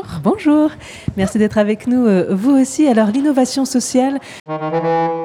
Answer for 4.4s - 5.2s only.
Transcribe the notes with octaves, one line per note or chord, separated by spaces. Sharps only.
D#3
D#3
E3
E3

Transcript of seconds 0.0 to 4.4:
Euh, bonjour. Merci d'être avec nous, euh, vous aussi. Alors, l'innovation sociale,